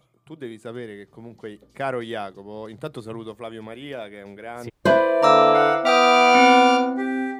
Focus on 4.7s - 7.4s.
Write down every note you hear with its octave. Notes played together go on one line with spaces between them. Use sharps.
E4 B4 C5 D5
D3 A#3 A#5 D6 E6
F5 F#5
B3 E5 G5 D6 D#6 F6
C4
G4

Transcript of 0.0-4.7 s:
tu devi sapere che comunque, caro Jacopo, intanto saluto Flavio Maria, che è un grande...